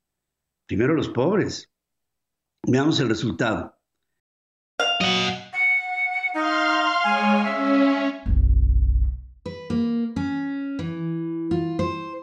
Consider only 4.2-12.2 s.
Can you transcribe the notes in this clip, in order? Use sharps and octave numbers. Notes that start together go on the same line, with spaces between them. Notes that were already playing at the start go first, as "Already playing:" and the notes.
F5
F#3 D#5 F#5
F#5
D#4 F5 C6 F6
G#3 C#5 G#5
C#4 E5
F#1 B1
B4
A#3
C#4
E3
F4
C5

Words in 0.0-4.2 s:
Primero los pobres. Veamos el resultado.